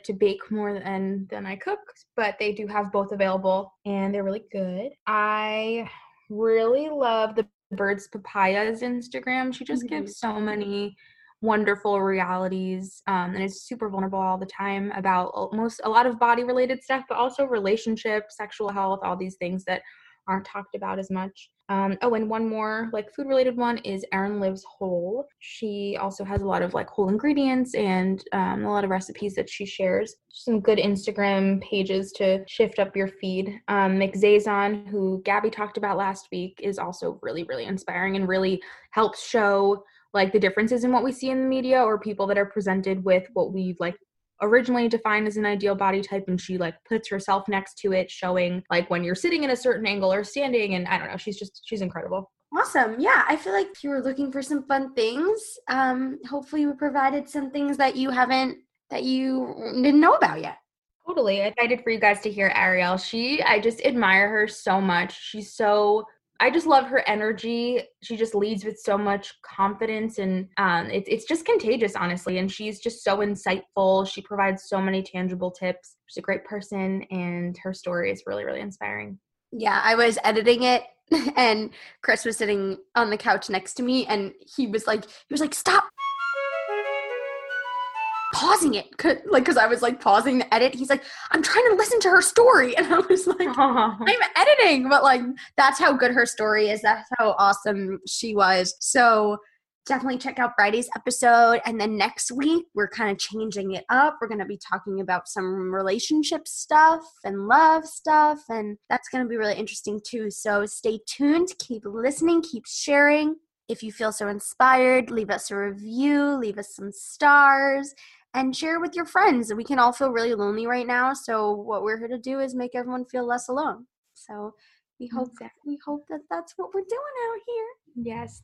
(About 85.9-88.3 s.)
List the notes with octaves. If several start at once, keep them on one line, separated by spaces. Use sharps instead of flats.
C#6
F6
C#5
E5
G#4
C#5
B4
C#5
F#6
B5
A5
E6